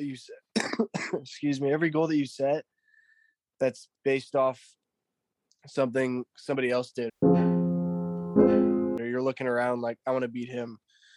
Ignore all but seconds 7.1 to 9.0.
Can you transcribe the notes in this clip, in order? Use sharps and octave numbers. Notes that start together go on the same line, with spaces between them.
F3 C4 F4 G#4
G#3 C4 F4 C5